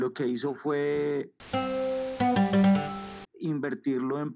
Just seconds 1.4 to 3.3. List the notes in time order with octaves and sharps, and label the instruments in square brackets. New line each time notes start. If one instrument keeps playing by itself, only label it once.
[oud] C4
B3
G3
G3
G3
D3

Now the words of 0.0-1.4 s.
lo que hizo fue